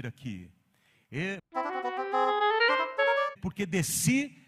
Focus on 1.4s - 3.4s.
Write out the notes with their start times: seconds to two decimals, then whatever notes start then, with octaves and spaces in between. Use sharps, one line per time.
1.55 C4 E4
1.64 D4
1.69 C4 F#4
1.83 B3 F#4
1.98 C4 G4
2.13 C4 G#4
2.26 G#4
2.40 G#4
2.51 A4
2.60 A#4
2.69 D4 C5
2.79 E4
2.98 A4 C#5
3.07 A#4
3.17 D5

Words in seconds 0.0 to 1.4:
aqui, é,